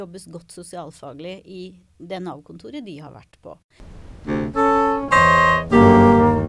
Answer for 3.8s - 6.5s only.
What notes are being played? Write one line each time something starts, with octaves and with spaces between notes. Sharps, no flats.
D2 C3
C#4 A4
E2 C5 C#5 D#5
G1 F#2 D3 A#3 G4
D#2